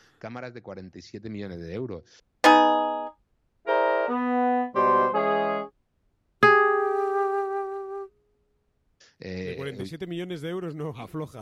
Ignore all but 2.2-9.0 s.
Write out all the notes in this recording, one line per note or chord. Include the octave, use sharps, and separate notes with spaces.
B3 D#4 G#4
E4 G#4 A#4 C5 D5 A#5
B3
G#2 B2 G3 G4 C5
E3 G#3 C#4 G#4
G4 G#4